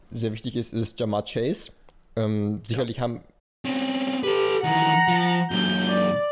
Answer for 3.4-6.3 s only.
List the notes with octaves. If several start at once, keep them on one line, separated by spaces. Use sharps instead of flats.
C4 C#4
G4 A4 B4
D#3 E3 F#5 A#5
F3
F#2 A#2 G6
D5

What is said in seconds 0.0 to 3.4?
sehr wichtig ist, ist Jamar Chase. Ähm, sicherlich ja. haben,